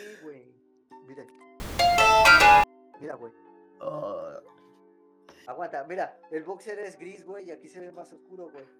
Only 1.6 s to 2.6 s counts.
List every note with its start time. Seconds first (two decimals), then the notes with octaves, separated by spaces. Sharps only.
1.79 F5
1.98 A4 E5
2.25 D#4 B5 D6 F6
2.40 D4 G#4 B4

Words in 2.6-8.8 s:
mira, güey. Oh, Aguanta, mira, el boxer es gris, güey, y aquí se ve más oscuro, güey.